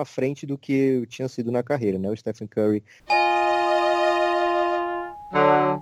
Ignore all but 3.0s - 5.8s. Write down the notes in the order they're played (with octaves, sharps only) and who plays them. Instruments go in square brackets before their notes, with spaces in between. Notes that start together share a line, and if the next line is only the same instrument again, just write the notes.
[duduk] F4 [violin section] D#5 [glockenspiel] G#5
[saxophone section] D3 F#3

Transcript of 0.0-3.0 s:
à frente do que tinha sido na carreira, né? O Stephen Curry